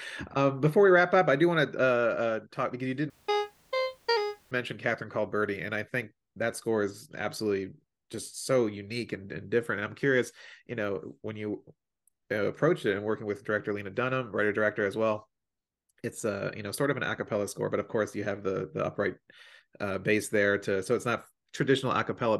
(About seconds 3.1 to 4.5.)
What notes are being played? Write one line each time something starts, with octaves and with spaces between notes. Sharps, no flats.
G#4
C5
A#4
G#4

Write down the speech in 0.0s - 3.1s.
um, before we wrap up, I do want to uh, uh, talk because you did